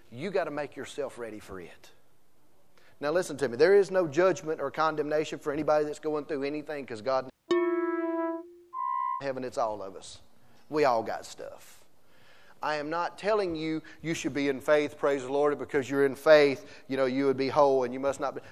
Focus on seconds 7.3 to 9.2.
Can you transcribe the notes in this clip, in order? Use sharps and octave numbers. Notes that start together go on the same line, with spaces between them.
E4 F4
B5 C6